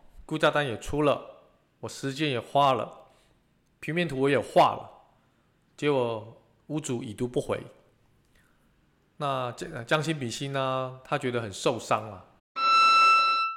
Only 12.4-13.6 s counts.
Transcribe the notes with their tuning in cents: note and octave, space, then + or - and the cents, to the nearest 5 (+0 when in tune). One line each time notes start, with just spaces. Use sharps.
E6 +15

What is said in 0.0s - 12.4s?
估价单也出了，我时间也花了，平面图我也画了，结果屋主已读不回。那将将心比心呢，他觉得很受伤啊，